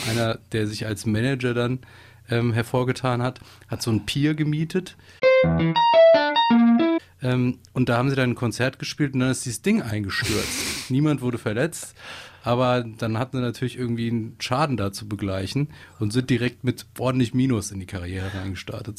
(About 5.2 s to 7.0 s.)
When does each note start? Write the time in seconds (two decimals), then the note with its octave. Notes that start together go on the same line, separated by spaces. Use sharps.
5.23 C5
5.44 E2
5.59 E3
5.76 A#5
5.94 E5
6.14 D4
6.36 A#5
6.50 A#3
6.79 E4